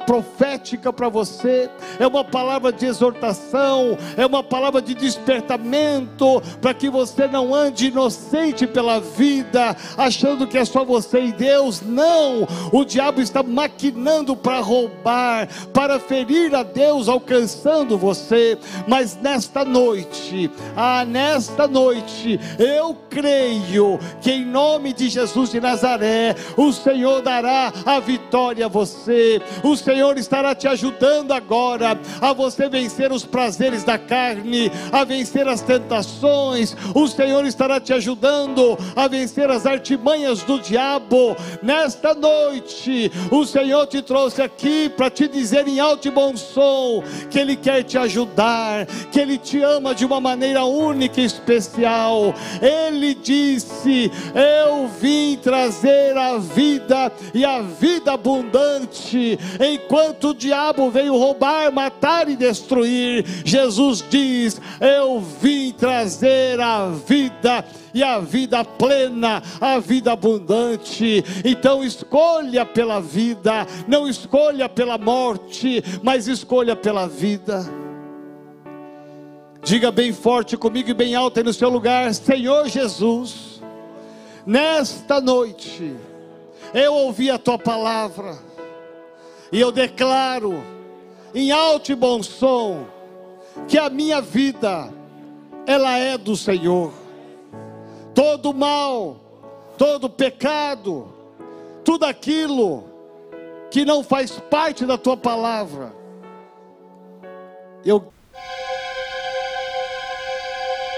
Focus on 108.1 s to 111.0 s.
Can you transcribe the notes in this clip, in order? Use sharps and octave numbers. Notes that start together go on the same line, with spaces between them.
C5 F#5 G5 G6 G#6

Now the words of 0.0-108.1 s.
profética para você, é uma palavra de exortação, é uma palavra de despertamento, para que você não ande inocente pela vida, achando que é só você e Deus. Não, o diabo está maquinando para roubar, para ferir a Deus, alcançando você, mas nesta noite, ah, nesta noite, eu creio que em nome de Jesus de Nazaré, o Senhor dará a vitória a você. O Senhor estará te ajudando agora a você vencer os prazeres da carne, a vencer as tentações. O Senhor estará te ajudando a vencer as artimanhas do diabo. Nesta noite, o Senhor te trouxe aqui para te dizer em alto e bom som que Ele quer te ajudar, que Ele te ama de uma maneira única e especial. Ele diz disse: Eu vim trazer a vida e a vida abundante. Enquanto o diabo veio roubar, matar e destruir, Jesus diz: Eu vim trazer a vida e a vida plena, a vida abundante. Então escolha pela vida, não escolha pela morte, mas escolha pela vida. Diga bem forte comigo e bem alto aí no seu lugar: Senhor Jesus Nesta noite, eu ouvi a tua palavra, e eu declaro, em alto e bom som, que a minha vida, ela é do Senhor. Todo mal, todo pecado, tudo aquilo que não faz parte da tua palavra, eu